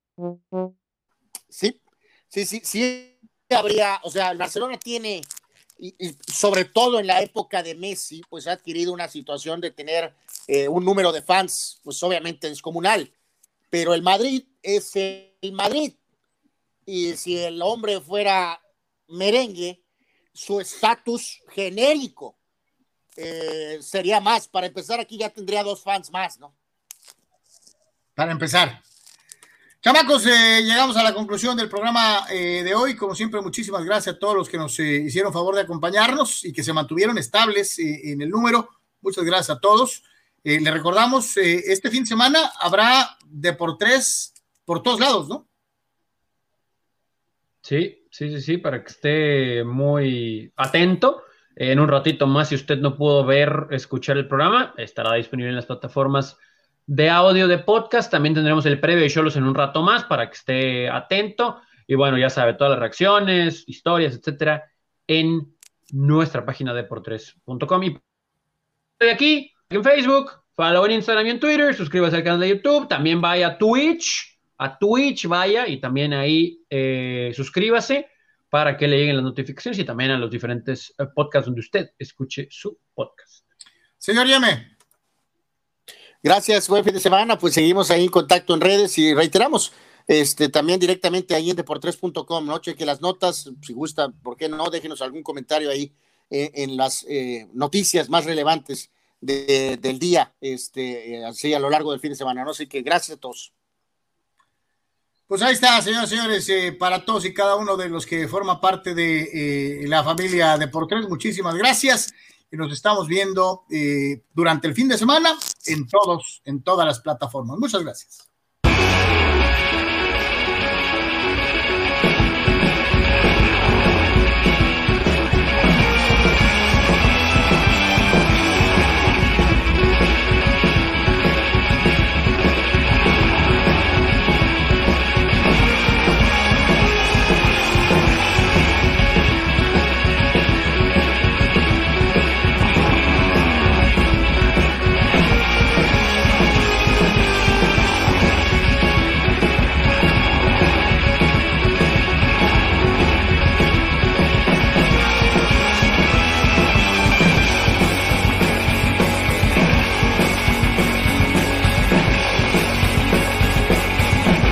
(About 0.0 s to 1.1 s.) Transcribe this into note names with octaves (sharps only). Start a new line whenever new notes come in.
F3
F#3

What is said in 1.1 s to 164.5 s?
Sí. Sí, sí, sí habría, o sea, el Barcelona tiene, y, sobre todo en la época de Messi, pues ha adquirido una situación de tener un número de fans, pues obviamente descomunal pero el Madrid es el Madrid. Y si el hombre fuera merengue, su estatus genérico eh, sería más. Para empezar, aquí ya tendría dos fans más, ¿no? Para empezar. Chamacos, eh, llegamos a la conclusión del programa eh, de hoy. Como siempre, muchísimas gracias a todos los que nos hicieron favor de acompañarnos y que se mantuvieron estables en el número. Muchas gracias a todos. Eh, le recordamos, eh, este fin de semana habrá de por tres por todos lados, ¿no? Sí, sí, sí, sí, para que esté muy atento. En un ratito más, si usted no pudo ver, escuchar el programa, estará disponible en las plataformas de audio de podcast. También tendremos el previo y shows en un rato más para que esté atento. Y bueno, ya sabe, todas las reacciones, historias, etcétera, en nuestra página de por 3.com. Y de aquí, en Facebook, follow en Instagram y en Twitter, suscríbase al canal de YouTube, también vaya a Twitch, a Twitch vaya y también ahí eh, suscríbase para que le lleguen las notificaciones y también a los diferentes eh, podcasts donde usted escuche su podcast. Señor Yeme. Gracias, buen fin de semana. Pues seguimos ahí en contacto en redes y reiteramos, este, también directamente ahí en deportres.com, ¿no? Cheque las notas, si gusta, ¿por qué no? Déjenos algún comentario ahí eh, en las noticias más relevantes del día, este, así a lo largo del fin de semana, ¿no? Así que gracias a todos. Pues ahí está, señoras y señores, eh, para todos y cada uno de los que forma parte de eh, la familia de Portres, muchísimas gracias. Y nos estamos viendo eh, durante el fin de semana en todos, en todas las plataformas. Muchas gracias.